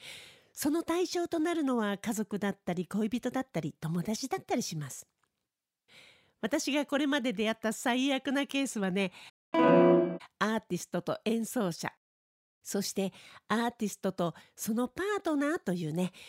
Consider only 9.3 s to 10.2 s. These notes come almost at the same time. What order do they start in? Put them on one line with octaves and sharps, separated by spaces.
E4 B3 C#4 F3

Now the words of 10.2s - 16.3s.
アーティストと演奏者、そしてアーティストとそのパートナーというね、